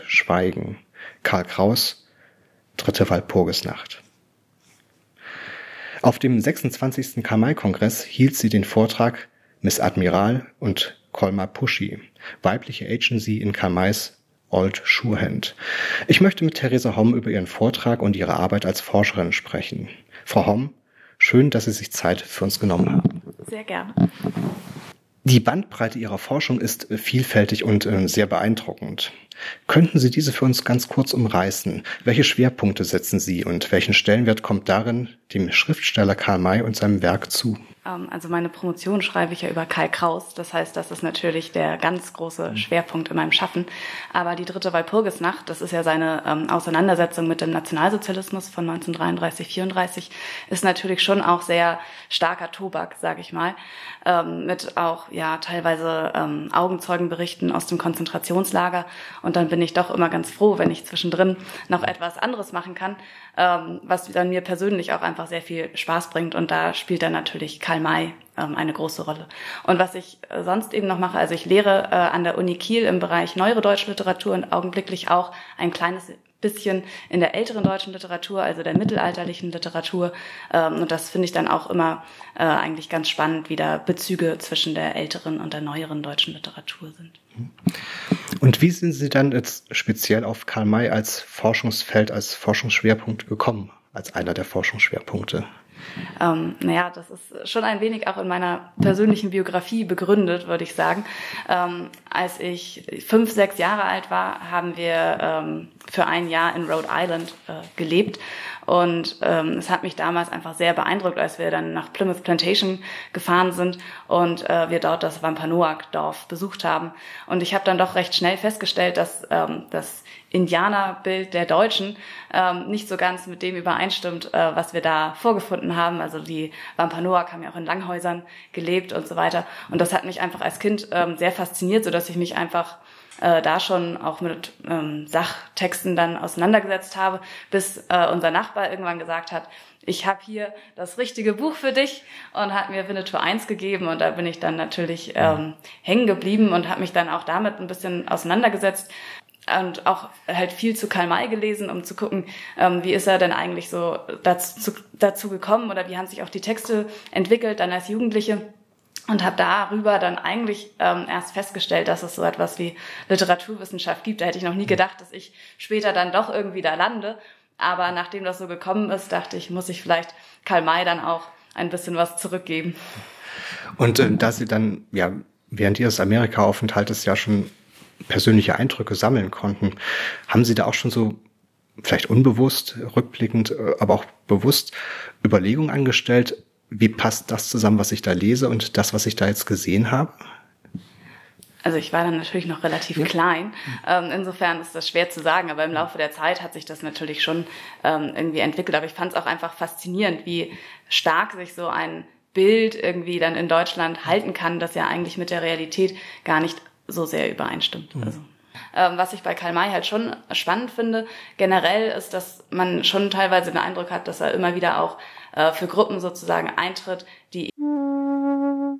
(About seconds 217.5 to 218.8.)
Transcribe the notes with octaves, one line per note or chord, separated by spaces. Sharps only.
D4
C#4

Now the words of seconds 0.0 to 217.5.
Schweigen. Karl Kraus, Dritte Walpurgisnacht. Auf dem 26. Karl-May-Kongress hielt sie den Vortrag Miss Admiral und Colma Pushy, weibliche Agency in Karl-Mays Old Surehand. Ich möchte mit Theresa Homm über ihren Vortrag und ihre Arbeit als Forscherin sprechen. Frau Homm, schön, dass Sie sich Zeit für uns genommen haben. Sehr gerne. Die Bandbreite Ihrer Forschung ist vielfältig und äh, sehr beeindruckend. Könnten Sie diese für uns ganz kurz umreißen? Welche Schwerpunkte setzen Sie und welchen Stellenwert kommt darin dem Schriftsteller Karl May und seinem Werk zu? Ähm, also meine Promotion schreibe ich ja über Karl Kraus. Das heißt, das ist natürlich der ganz große mhm. Schwerpunkt in meinem Schaffen. Aber die dritte Walpurgisnacht, das ist ja seine ähm, Auseinandersetzung mit dem Nationalsozialismus von 1933, 34, ist natürlich schon auch sehr starker Tobak, sage ich mal. Ähm, mit auch ja teilweise ähm, Augenzeugenberichten aus dem Konzentrationslager. Und dann bin ich doch immer ganz froh, wenn ich zwischendrin noch etwas anderes machen kann, ähm, was dann mir persönlich auch einfach sehr viel Spaß bringt. Und da spielt dann natürlich Karl May ähm, eine große Rolle. Und was ich äh, sonst eben noch mache, also ich lehre äh, an der Uni Kiel im Bereich Neuere Deutsche Literatur und augenblicklich auch ein kleines bisschen in der älteren deutschen Literatur, also der mittelalterlichen Literatur. Ähm, und das finde ich dann auch immer äh, eigentlich ganz spannend, wie da Bezüge zwischen der älteren und der neueren deutschen Literatur sind. Und wie sind Sie dann jetzt speziell auf Karl May als Forschungsfeld, als Forschungsschwerpunkt gekommen, als einer der Forschungsschwerpunkte? Ähm, naja, das ist schon ein wenig auch in meiner persönlichen Biografie begründet, würde ich sagen. Ähm, als ich fünf, sechs Jahre alt war, haben wir ähm, für ein Jahr in Rhode Island äh, gelebt. Und ähm, es hat mich damals einfach sehr beeindruckt, als wir dann nach Plymouth Plantation gefahren sind und äh, wir dort das Wampanoag-Dorf besucht haben. Und ich habe dann doch recht schnell festgestellt, dass ähm, das Indianerbild der Deutschen ähm, nicht so ganz mit dem übereinstimmt, äh, was wir da vorgefunden haben. Also die Wampanoag haben ja auch in Langhäusern gelebt und so weiter. Und das hat mich einfach als Kind ähm, sehr fasziniert, so dass ich mich einfach äh, da schon auch mit ähm, Sachtexten dann auseinandergesetzt habe, bis äh, unser Nachbar irgendwann gesagt hat, ich habe hier das richtige Buch für dich und hat mir Winnetou 1 gegeben und da bin ich dann natürlich ähm, hängen geblieben und habe mich dann auch damit ein bisschen auseinandergesetzt und auch halt viel zu Karl May gelesen, um zu gucken, ähm, wie ist er denn eigentlich so dazu, dazu gekommen oder wie haben sich auch die Texte entwickelt dann als Jugendliche und habe darüber dann eigentlich ähm, erst festgestellt, dass es so etwas wie Literaturwissenschaft gibt. Da hätte ich noch nie gedacht, dass ich später dann doch irgendwie da lande. Aber nachdem das so gekommen ist, dachte ich, muss ich vielleicht Karl May dann auch ein bisschen was zurückgeben. Und äh, da Sie dann ja während Ihres Amerika-Aufenthaltes ja schon persönliche Eindrücke sammeln konnten. Haben Sie da auch schon so vielleicht unbewusst, rückblickend, äh, aber auch bewusst Überlegungen angestellt, wie passt das zusammen, was ich da lese und das, was ich da jetzt gesehen habe? Also ich war dann natürlich noch relativ ja. klein. Ähm, insofern ist das schwer zu sagen, aber im Laufe der Zeit hat sich das natürlich schon ähm, irgendwie entwickelt. Aber ich fand es auch einfach faszinierend, wie stark sich so ein Bild irgendwie dann in Deutschland halten kann, das ja eigentlich mit der Realität gar nicht so sehr übereinstimmt. Mhm. Also. Ähm, was ich bei Karl May halt schon spannend finde, generell ist, dass man schon teilweise den Eindruck hat, dass er immer wieder auch äh, für Gruppen sozusagen eintritt, die